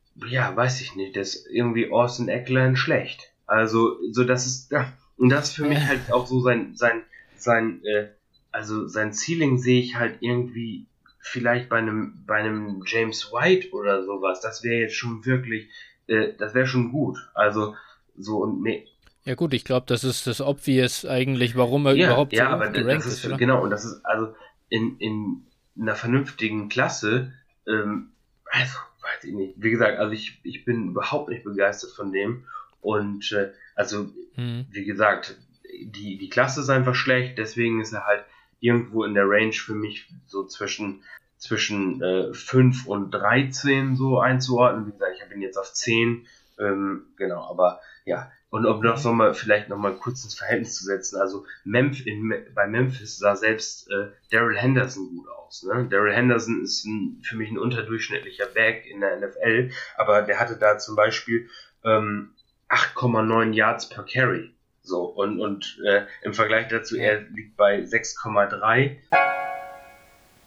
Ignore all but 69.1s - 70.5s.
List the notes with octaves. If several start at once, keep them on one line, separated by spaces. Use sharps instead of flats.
C#5 F5 F#5 G#5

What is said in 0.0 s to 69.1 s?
ja, weiß ich nicht, der ist irgendwie Austin Eckler schlecht. Also, so das ist, ja, und das ist für mich halt auch so sein, sein, sein, äh, also sein Ceiling sehe ich halt irgendwie vielleicht bei einem, bei einem James White oder sowas, das wäre jetzt schon wirklich, äh, das wäre schon gut. Also so und nee. Ja gut, ich glaube, das ist das Obvious eigentlich, warum er ja, überhaupt ja, so aber das ist, ist genau und das ist also in, in einer vernünftigen Klasse, ähm, also weiß ich nicht. Wie gesagt, also ich, ich bin überhaupt nicht begeistert von dem und äh, also mhm. wie gesagt, die die Klasse ist einfach schlecht, deswegen ist er halt irgendwo in der Range für mich so zwischen zwischen äh, 5 und 13 so einzuordnen. Wie gesagt, ich habe ihn jetzt auf 10. Ähm, genau, aber ja. Und um noch so mal vielleicht noch mal kurz ins Verhältnis zu setzen. Also Memph in, bei Memphis sah selbst äh, Daryl Henderson gut aus. Ne? Daryl Henderson ist ein, für mich ein unterdurchschnittlicher Back in der NFL, aber der hatte da zum Beispiel ähm, 8,9 Yards per Carry. So, und, und äh, im Vergleich dazu, er liegt bei 6,3.